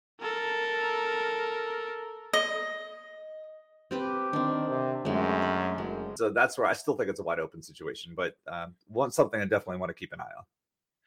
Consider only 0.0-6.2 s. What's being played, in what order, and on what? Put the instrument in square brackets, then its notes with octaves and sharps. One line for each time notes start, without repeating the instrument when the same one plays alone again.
[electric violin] A4 A#4
[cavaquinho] D#5
[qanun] C4 G4 B4
[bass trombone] D#3 [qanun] C4 D4
[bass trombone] C3
[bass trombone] F#2 [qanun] G#3 A3
[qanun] B5
[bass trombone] F#1 [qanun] G#3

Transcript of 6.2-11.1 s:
So that's where I still think it's a wide open situation, but um, one something I definitely want to keep an eye on.